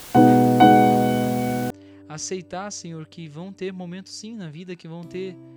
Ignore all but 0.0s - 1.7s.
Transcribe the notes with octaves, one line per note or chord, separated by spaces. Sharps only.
B2 G#3 B3 D#4 F#5
B2 G#3 B3 D#4 F#5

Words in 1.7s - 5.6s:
Aceitar, Senhor, que vão ter momentos sim na vida que vão ter